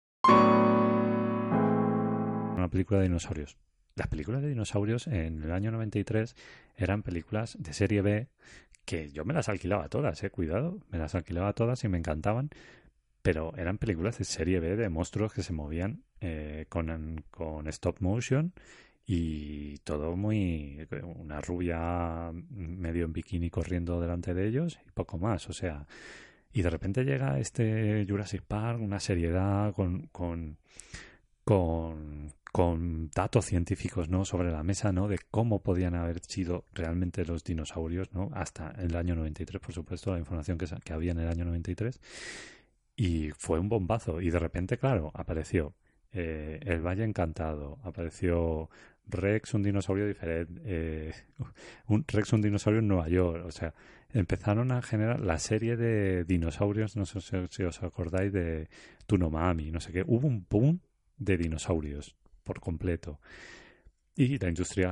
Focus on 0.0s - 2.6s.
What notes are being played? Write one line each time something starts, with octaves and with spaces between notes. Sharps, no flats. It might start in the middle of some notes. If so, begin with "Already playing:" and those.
C6
A2 F#3 B3 D4 C#6
A2 E3 G#3 C4